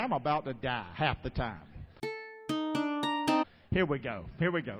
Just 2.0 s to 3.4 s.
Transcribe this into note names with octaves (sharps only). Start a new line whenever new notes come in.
A4
D#4
D4
A#5
C4 D#4 A5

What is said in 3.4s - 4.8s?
Here we go. Here we go.